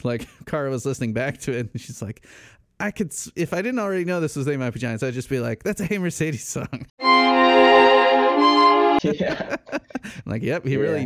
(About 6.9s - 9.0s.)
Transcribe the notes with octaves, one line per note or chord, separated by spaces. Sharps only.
C4 F4 G#4 C6
A#5
D4 F4 G#4 C6